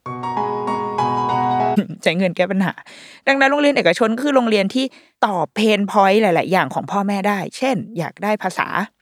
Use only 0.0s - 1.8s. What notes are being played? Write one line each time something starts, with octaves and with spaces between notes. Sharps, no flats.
B2 C#6
A#5 C#6
G#3 G#5 B5
G#3 A#5 C#6
B2 G#5 B5
B5
B2 F#5 A#5
F#5
G#3 E5 G#5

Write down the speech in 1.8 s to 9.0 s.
ใช้เงินแก้ปัญหาดังนั้นโรงเรียนเอกชนคือโรงเรียนที่ ตอบ pain point หลาย ๆ อย่างของพ่อแม่ได้ เช่น อยากได้ภาษา